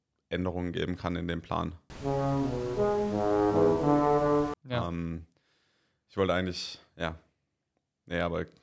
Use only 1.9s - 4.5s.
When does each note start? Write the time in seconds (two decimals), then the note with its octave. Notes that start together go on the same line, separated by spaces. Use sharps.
2.04 C#3
2.42 B2
2.77 G#3
3.11 G#2
3.52 E2
3.81 D3
4.20 D3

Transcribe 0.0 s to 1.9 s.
Änderungen geben kann in dem Plan.